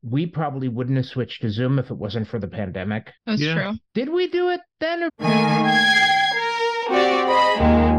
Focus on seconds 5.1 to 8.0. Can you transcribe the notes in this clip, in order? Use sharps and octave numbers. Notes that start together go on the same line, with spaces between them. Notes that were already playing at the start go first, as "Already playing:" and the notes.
D#3 A3 A#3 G#5
G5 G#6 C7
A#4
C4 F#4 G4 D5
G#4 C5 D#5 B5
D#2 A#2 D#3 G#3 A#3